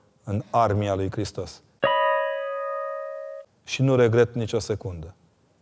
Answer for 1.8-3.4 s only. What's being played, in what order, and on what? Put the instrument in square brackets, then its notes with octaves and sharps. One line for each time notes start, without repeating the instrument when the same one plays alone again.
[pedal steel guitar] C#5 D#5 B5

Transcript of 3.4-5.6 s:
Și nu regret nicio secundă.